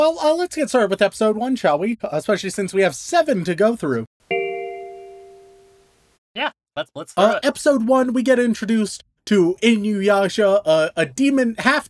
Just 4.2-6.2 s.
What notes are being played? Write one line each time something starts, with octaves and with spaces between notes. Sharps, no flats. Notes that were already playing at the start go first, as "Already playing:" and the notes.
G4 A#4 F5 C7 D7 F7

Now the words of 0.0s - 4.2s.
Well, uh, let's get started with episode one, shall we? Especially since we have seven to go through.